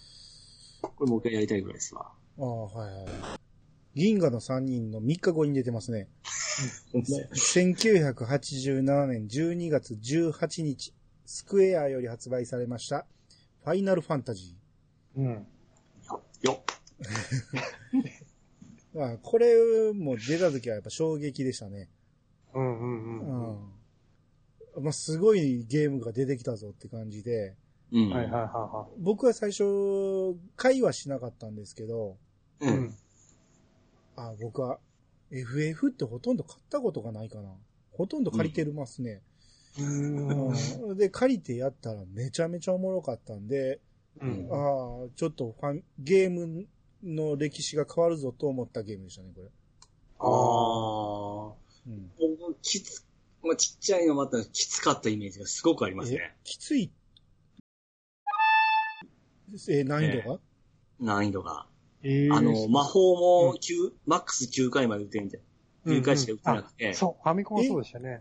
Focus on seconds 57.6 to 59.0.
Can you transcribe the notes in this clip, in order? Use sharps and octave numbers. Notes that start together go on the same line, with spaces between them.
G#5
D#6
A5